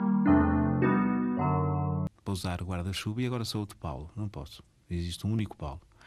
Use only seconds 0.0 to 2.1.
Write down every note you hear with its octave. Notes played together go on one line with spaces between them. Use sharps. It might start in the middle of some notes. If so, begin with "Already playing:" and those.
Already playing: D#3 G3 A#3
E2 C3 F3 A3 D4
G3 B3 D#4 F#4
F#2 D3 F#3